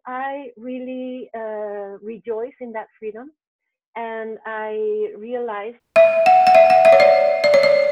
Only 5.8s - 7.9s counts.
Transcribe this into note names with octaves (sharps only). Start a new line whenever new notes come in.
E5
F#5
F#5
E5
F#5
E5
C#5
D5
D5
C#5
D5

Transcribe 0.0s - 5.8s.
I really uh, rejoice in that freedom. And I realize